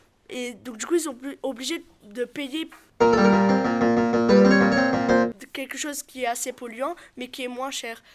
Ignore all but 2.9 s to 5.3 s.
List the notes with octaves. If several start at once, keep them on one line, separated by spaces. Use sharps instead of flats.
A#2 A#4
G3 A4
A#4
A#2
C4
A#2
A#2
A#2
A#2
G3 B4
C4
C#5
A#2
C#5
C4
A#2
A#2 C5